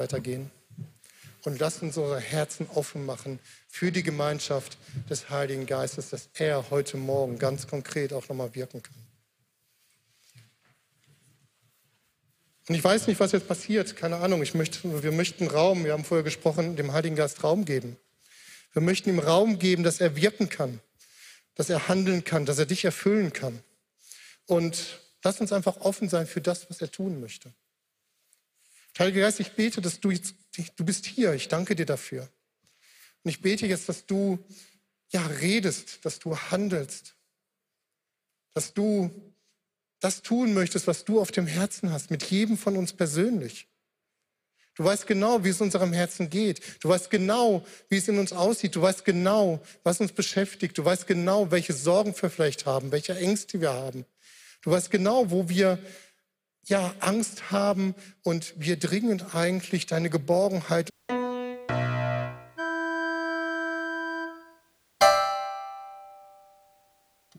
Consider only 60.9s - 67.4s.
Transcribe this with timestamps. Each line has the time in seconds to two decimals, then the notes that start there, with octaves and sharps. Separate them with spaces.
61.09 B3
61.69 B1
62.58 E4 G6
65.01 D5 E5 G5 C6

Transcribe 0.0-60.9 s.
weitergehen und lasst uns unsere Herzen offen machen für die Gemeinschaft des Heiligen Geistes, dass er heute Morgen ganz konkret auch nochmal wirken kann. Und ich weiß nicht, was jetzt passiert, keine Ahnung. Ich möchte, wir möchten Raum, wir haben vorher gesprochen, dem Heiligen Geist Raum geben. Wir möchten ihm Raum geben, dass er wirken kann, dass er handeln kann, dass er dich erfüllen kann. Und lass uns einfach offen sein für das, was er tun möchte. Heiliger Geist, ich bete, dass du jetzt, du bist hier. Ich danke dir dafür. Und ich bete jetzt, dass du ja redest, dass du handelst, dass du das tun möchtest, was du auf dem Herzen hast, mit jedem von uns persönlich. Du weißt genau, wie es unserem Herzen geht. Du weißt genau, wie es in uns aussieht. Du weißt genau, was uns beschäftigt. Du weißt genau, welche Sorgen wir vielleicht haben, welche Ängste wir haben. Du weißt genau, wo wir ja, Angst haben und wir dringend eigentlich deine Geborgenheit